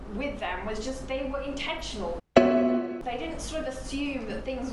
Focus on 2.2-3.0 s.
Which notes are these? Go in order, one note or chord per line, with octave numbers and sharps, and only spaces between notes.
B3 F4 F#4 C#5 E5